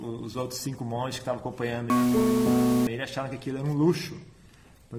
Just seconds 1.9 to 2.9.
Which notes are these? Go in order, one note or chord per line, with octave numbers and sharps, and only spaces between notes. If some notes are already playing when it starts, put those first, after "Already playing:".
Already playing: B2 C#6
A3
B2